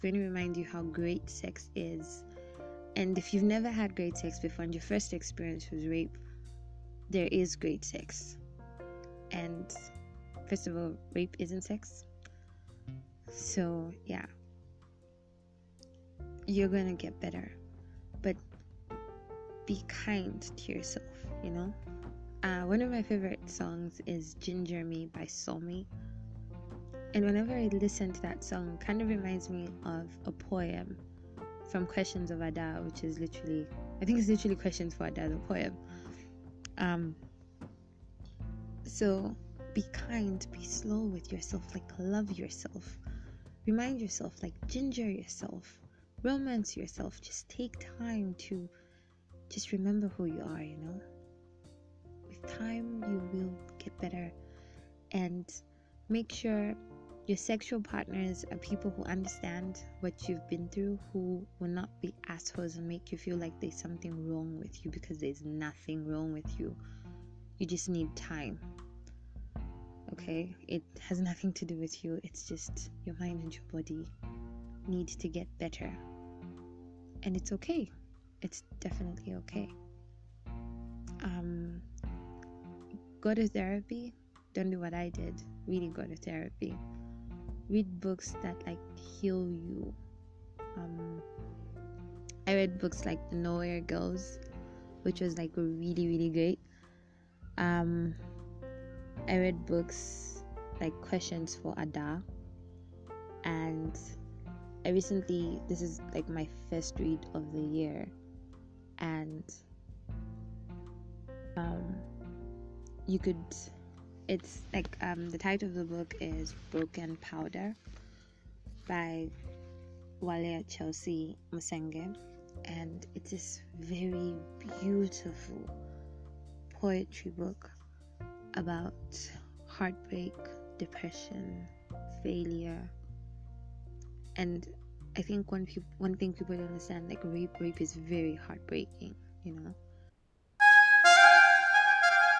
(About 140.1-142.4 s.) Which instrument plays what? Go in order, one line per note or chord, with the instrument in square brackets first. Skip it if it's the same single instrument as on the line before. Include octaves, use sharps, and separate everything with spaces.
[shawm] G#5
F5
G5
G#5
G5
G#5
G5
F5
G5
G#5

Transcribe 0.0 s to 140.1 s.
going to remind you how great sex is. And if you've never had great sex before and your first experience was rape, there is great sex. And First of all, rape isn't sex. So, yeah. You're gonna get better. But be kind to yourself, you know? Uh, one of my favorite songs is Ginger Me by Soulmate. And whenever I listen to that song, kind of reminds me of a poem from Questions of Ada, which is literally, I think it's literally Questions for Ada, the poem. Um, so be kind, be slow with yourself, like love yourself. Remind yourself, like ginger yourself, romance yourself. Just take time to just remember who you are, you know? With time, you will get better. And make sure your sexual partners are people who understand what you've been through, who will not be assholes and make you feel like there's something wrong with you because there's nothing wrong with you. You just need time okay? It has nothing to do with you, it's just your mind and your body need to get better. And it's okay. It's definitely okay. Um, go to therapy. Don't do what I did. Really go to therapy. Read books that like heal you. Um, I read books like The Nowhere Girls, which was like really really great. Um, I read books like Questions for Ada, and I recently, this is like my first read of the year, and um, you could, it's like um, the title of the book is Broken Powder by Wale Chelsea Musenge, and it's this very beautiful poetry book about heartbreak, depression, failure. And I think one pe- one thing people don't understand, like rape, rape is very heartbreaking. You know,